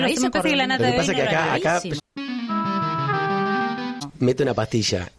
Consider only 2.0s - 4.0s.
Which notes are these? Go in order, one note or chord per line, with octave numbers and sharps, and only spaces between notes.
C#4
B3
A#3
G#3 E4
G3
D#3
C#3
G#4
D#3 G4
G3
G#3
B3
A#3
B3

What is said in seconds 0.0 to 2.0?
lo sé, que la nata Lo que pasa es que acá, acá